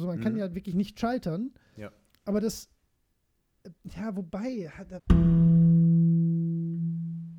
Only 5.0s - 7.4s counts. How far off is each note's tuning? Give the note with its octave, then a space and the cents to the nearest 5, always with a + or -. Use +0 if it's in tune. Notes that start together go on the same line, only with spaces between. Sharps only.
E3 +15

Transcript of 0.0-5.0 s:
Man kann Mhm. ja wirklich nicht scheitern. Ja. Aber das, äh, ja, wobei,